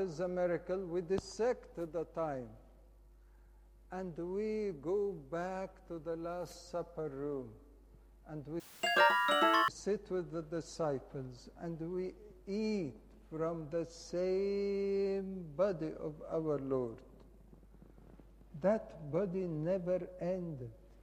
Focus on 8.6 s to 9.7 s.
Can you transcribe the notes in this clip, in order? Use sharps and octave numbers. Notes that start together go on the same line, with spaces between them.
F5 G#6 F7
C5 D5 A#5 D6 F6 A#6
B5
D4 F#5 E6 F#7
E4 A4 E6
C6 C#6 A6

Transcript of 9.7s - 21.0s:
sit with the disciples and we eat from the same body of our Lord. That body never ended,